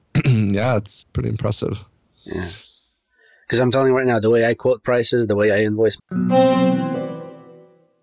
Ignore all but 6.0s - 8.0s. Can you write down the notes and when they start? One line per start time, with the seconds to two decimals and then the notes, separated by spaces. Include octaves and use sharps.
6.11 B2 F#3
6.31 C2 C4
6.52 B2 F#3
6.72 E3
6.91 B3 F#4 B4 D5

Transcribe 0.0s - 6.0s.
yeah, it's pretty impressive. Yeah. Because I'm telling you right now, the way I quote prices, the way I invoice